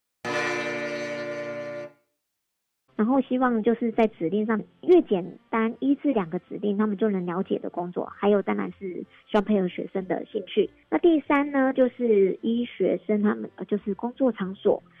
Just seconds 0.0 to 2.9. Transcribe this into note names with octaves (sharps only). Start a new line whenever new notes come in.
A#2 D3